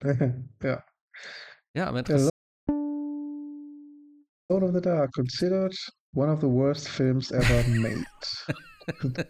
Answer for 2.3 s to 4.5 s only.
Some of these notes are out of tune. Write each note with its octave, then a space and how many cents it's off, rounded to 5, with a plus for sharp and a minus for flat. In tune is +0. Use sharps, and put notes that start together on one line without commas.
D4 -10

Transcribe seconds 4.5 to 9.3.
Alone of the Dark, considered one of the worst films ever made.